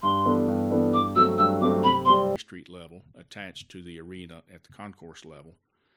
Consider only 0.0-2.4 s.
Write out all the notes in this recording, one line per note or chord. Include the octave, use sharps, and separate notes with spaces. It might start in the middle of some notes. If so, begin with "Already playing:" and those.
G2 C6
E3 B3 D4 A4
G2
E3 B3 D4 A4
G2 D6
F#3 A3 C4 E6
G2 E6
F#3 A3 C4 D6
C3 B5
G3 C4 C6